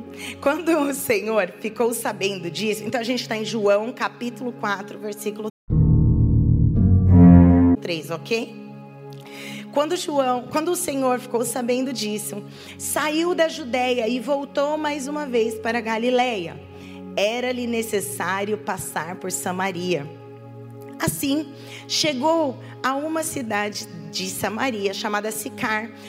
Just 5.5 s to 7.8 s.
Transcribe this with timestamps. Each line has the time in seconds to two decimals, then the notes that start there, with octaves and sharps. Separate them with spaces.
5.70 D#1 A1 D#3
6.75 F1 F#2 A#3
7.08 F2